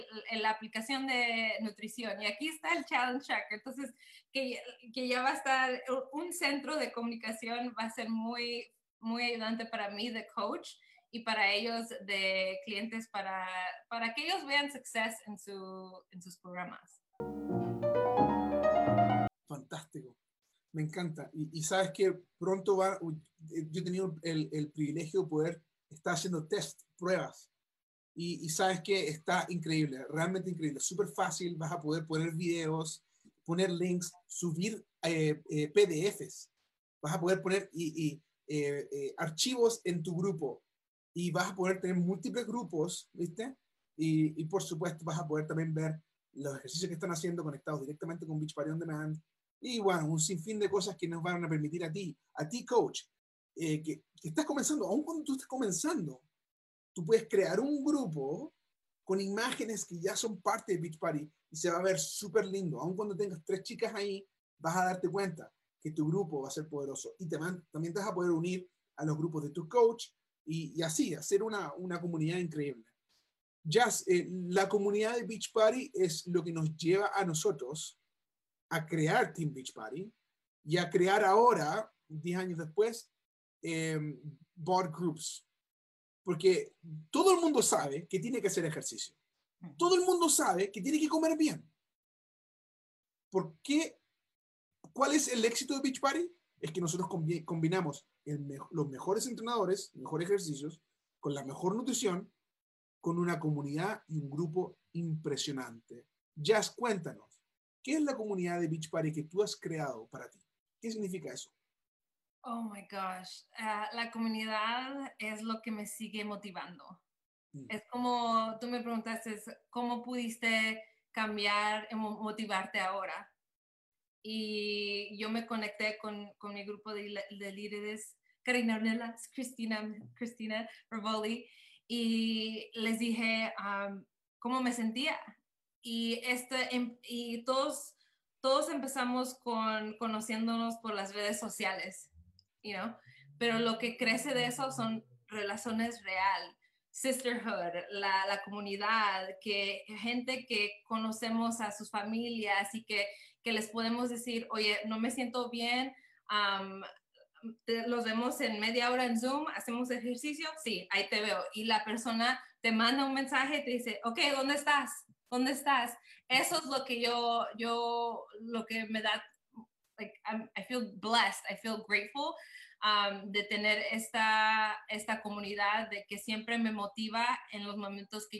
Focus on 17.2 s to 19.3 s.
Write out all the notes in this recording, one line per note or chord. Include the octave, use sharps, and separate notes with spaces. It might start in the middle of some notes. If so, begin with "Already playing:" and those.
Already playing: D2 D3 G#3 A#4
B1 A#2 F#3 A#3
D5
B4
F#5
D2 D3 G#3 G#5
A#5
D5
D#5
F5
A#1 G#2 F3 D#5
F5
F#5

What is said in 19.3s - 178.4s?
Fantástico. Me encanta. Y, y sabes que pronto va, yo he tenido el, el privilegio de poder estar haciendo test pruebas. Y, sabes que está increíble, realmente increíble, súper fácil, vas a poder poner videos, poner links, subir eh, eh, PDFs, vas a poder poner y, eh, archivos en tu grupo y vas a poder tener múltiples grupos, ¿viste? Y, por supuesto vas a poder también ver los ejercicios que están haciendo conectados directamente con Beachbody On Demand y bueno, un sinfín de cosas que nos van a permitir a ti, a ti coach, que, que, estás comenzando, aún cuando tú estás comenzando, tú puedes crear un grupo con imágenes que ya son parte de Beach Party y se va a ver súper lindo. Aun cuando tengas tres chicas ahí, vas a darte cuenta que tu grupo va a ser poderoso y te van, también te vas a poder unir a los grupos de tu coach y, y así, hacer una, una comunidad increíble. Ya eh, la comunidad de Beach Party es lo que nos lleva a nosotros a crear Team Beach Party y a crear ahora, 10 años después, eh, board groups, porque todo el mundo sabe que tiene que hacer ejercicio. Todo el mundo sabe que tiene que comer bien. ¿Por qué? ¿Cuál es el éxito de Beach Party? Es que nosotros combinamos los mejores entrenadores, mejores ejercicios, con la mejor nutrición, con una comunidad y un grupo impresionante. Jazz, cuéntanos, ¿qué es la comunidad de Beach Party que tú has creado para ti? ¿Qué significa eso? Oh my gosh, ah, la comunidad es lo que me sigue motivando. Mm. Es como tú me preguntaste, ¿cómo pudiste cambiar, motivarte ahora? Y yo me conecté con, con mi grupo de, de líderes, Karina Ornelas, Cristina, Cristina Rivoli, y les dije cómo me sentía. Y, este, em, y todos, todos empezamos con conociéndonos por las redes sociales you know? Pero lo que crece de eso son relaciones real, sisterhood, la, la, comunidad, que gente que conocemos a sus familias y que, que les podemos decir, oye, no me siento bien, los vemos en media hora en Zoom, hacemos ejercicio, sí, ahí te veo. Y la persona te manda un mensaje y te dice, ok, ¿dónde estás? ¿Dónde estás? Eso es lo que yo, yo, lo que me da, like, I feel blessed, I feel grateful um, de tener esta, esta comunidad de que siempre me motiva en los momentos que